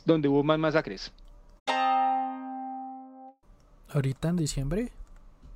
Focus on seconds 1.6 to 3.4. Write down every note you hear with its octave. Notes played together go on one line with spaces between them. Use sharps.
C4 D#5 A5 A#5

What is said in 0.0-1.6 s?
donde hubo más masacres.